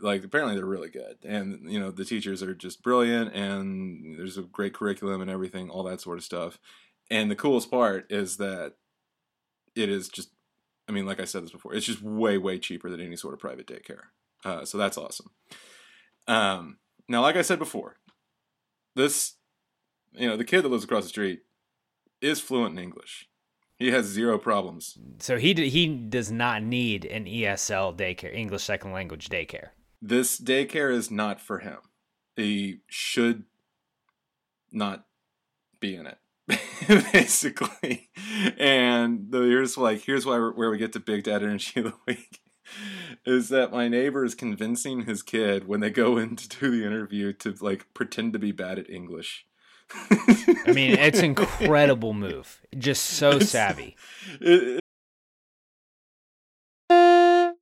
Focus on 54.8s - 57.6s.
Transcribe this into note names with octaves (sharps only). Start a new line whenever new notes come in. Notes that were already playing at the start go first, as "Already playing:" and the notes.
F4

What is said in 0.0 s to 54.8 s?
like apparently they're really good, and you know the teachers are just brilliant, and there's a great curriculum and everything, all that sort of stuff. And the coolest part is that it is just, I mean, like I said this before, it's just way way cheaper than any sort of private daycare. Uh, so that's awesome. Um, now, like I said before, this, you know, the kid that lives across the street is fluent in English. He has zero problems. So he d- he does not need an ESL daycare, English second language daycare. This daycare is not for him. He should not be in it, basically. And the, here's like here's why where we get to Big Dad Energy of the Week is that my neighbor is convincing his kid when they go in to do the interview to like pretend to be bad at English. I mean, it's incredible move. Just so savvy. It,